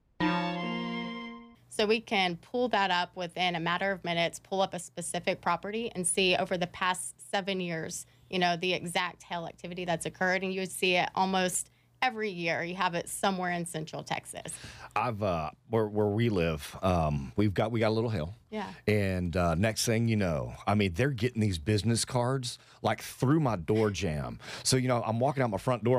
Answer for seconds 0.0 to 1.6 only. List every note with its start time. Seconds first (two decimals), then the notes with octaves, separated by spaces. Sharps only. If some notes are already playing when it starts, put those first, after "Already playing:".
0.20 F3 D#4 C#5 A5
0.57 A#3 C6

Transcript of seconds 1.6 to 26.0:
So we can pull that up within a matter of minutes, pull up a specific property, and see over the past seven years, you know, the exact hail activity that's occurred, and you would see it almost every year. You have it somewhere in Central Texas. I've uh, where where we live, um, we've got we got a little hill. Yeah. And uh, next thing you know, I mean, they're getting these business cards like through my door jamb. So you know, I'm walking out my front door.